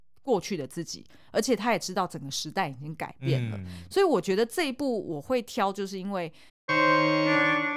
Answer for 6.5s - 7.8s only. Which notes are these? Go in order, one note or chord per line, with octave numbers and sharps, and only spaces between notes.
D#3 C5 C#5 C#6
D4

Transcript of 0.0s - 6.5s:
过去的自己，而且他也知道整个时代已经改变了，所以我觉得这一部我会挑，就是因为